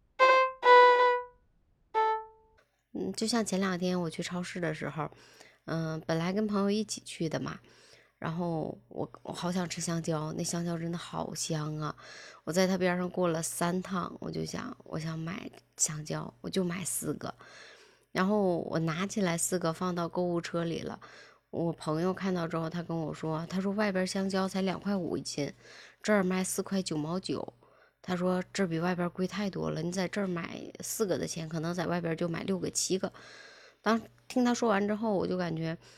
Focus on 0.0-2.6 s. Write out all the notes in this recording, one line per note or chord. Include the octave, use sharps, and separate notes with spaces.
C5
B4
A4